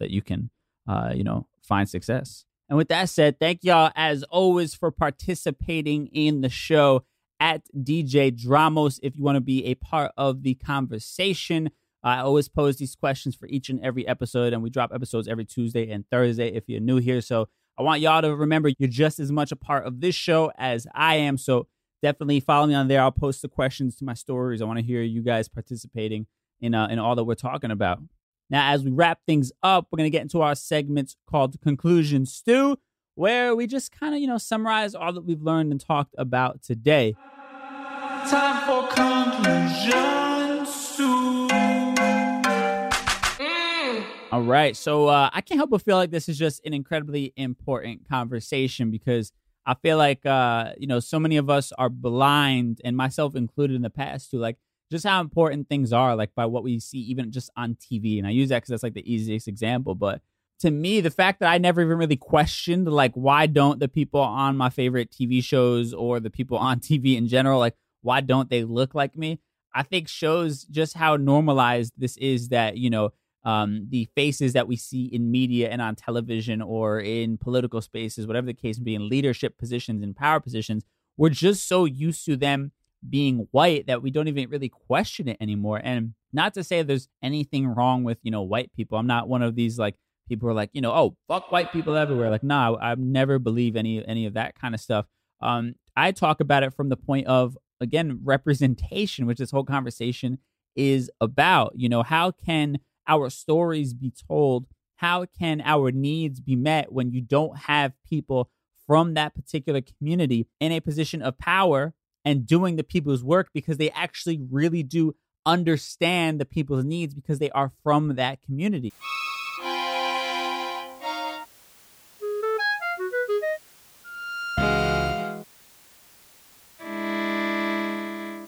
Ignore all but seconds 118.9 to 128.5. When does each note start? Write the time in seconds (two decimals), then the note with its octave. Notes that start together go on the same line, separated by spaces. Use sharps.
119.02 C#6 D#6 E6
119.62 C4 F4 G5 G#5 B5
121.02 D#4 C#5 F5 A#5
122.22 G#4
122.43 A4
122.59 G#5
122.81 F5
122.99 F#4
123.12 B4
123.28 G#4
123.42 D#5
124.07 F6
124.57 C#2 E3 G#3 F#4 F5
126.84 G#3 D4 E4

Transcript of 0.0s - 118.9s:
that you can uh, you know find success. And with that said, thank y'all as always for participating in the show at DJ Dramos if you want to be a part of the conversation. I always pose these questions for each and every episode, and we drop episodes every Tuesday and Thursday if you're new here. So I want y'all to remember you're just as much a part of this show as I am. So definitely follow me on there. I'll post the questions to my stories. I want to hear you guys participating in uh, in all that we're talking about. Now, as we wrap things up, we're going to get into our segments called Conclusion Stew where we just kind of, you know, summarize all that we've learned and talked about today. Time for conclusions. Mm. All right. So uh, I can't help but feel like this is just an incredibly important conversation because I feel like, uh, you know, so many of us are blind, and myself included in the past, to like just how important things are, like by what we see even just on TV. And I use that because that's like the easiest example. But to me, the fact that I never even really questioned, like, why don't the people on my favorite TV shows or the people on TV in general, like, why don't they look like me? I think shows just how normalized this is that, you know, um, the faces that we see in media and on television or in political spaces, whatever the case may be, in leadership positions and power positions, we're just so used to them being white that we don't even really question it anymore. And not to say there's anything wrong with, you know, white people. I'm not one of these like people are like, you know, oh, fuck white people everywhere. Like, nah, I never believe any any of that kind of stuff. Um, I talk about it from the point of again representation, which this whole conversation is about. You know, how can our stories be told? How can our needs be met when you don't have people from that particular community in a position of power and doing the people's work because they actually really do understand the people's needs because they are from that community.